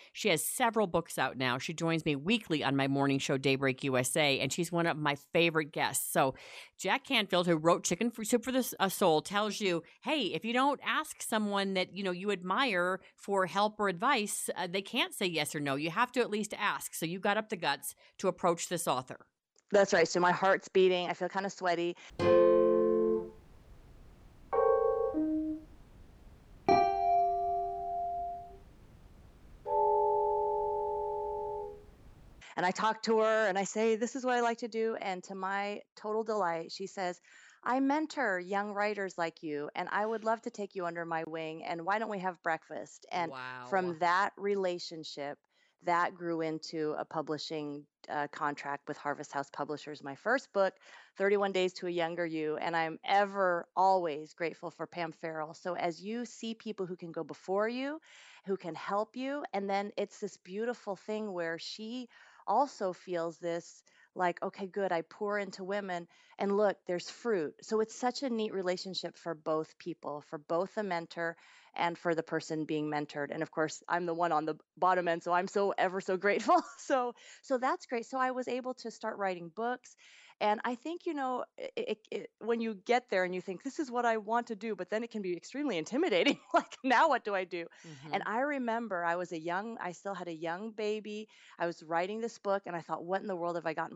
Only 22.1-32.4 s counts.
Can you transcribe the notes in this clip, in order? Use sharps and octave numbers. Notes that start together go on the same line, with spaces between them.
F3 A3
A4 A#4 C5 C#5 G5 C#6
D#4
G4 F5
G#4 B4 D5 G#5 A5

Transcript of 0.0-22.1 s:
She has several books out now. She joins me weekly on my morning show, Daybreak USA, and she's one of my favorite guests. So, Jack Canfield, who wrote Chicken Soup for the uh, Soul, tells you, hey, if you don't ask someone that you know you admire for help or advice, uh, they can't say yes or no. You have to at least ask. So, you got up the guts to approach this author. That's right. So my heart's beating. I feel kind of sweaty.